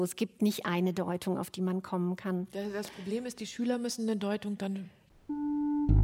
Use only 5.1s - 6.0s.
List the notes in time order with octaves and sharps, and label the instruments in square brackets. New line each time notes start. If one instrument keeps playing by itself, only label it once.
[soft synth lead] D4
[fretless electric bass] G#1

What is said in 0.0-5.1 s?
Es gibt nicht eine Deutung, auf die man kommen kann. Das Problem ist, die Schüler müssen eine Deutung dann